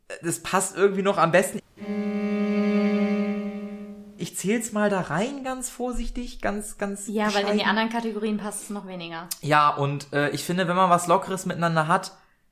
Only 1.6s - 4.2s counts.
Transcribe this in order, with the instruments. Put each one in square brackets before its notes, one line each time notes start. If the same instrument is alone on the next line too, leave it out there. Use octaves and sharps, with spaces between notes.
[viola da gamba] G3 G#3